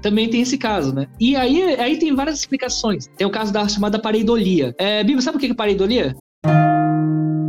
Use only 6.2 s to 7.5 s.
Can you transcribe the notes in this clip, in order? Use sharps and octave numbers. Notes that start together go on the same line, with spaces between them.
D#3 F4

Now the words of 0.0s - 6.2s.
Também tem esse caso, né? E aí, aí tem várias explicações. Tem o caso da chamada pareidolia. É, Bíblia, sabe o que é pareidolia?